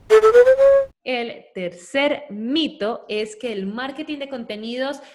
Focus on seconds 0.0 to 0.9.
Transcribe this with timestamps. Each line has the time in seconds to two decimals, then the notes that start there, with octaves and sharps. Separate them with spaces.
0.11 A4
0.22 A4
0.33 B4
0.45 C5
0.57 C#5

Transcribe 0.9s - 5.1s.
El tercer mito es que el marketing de contenidos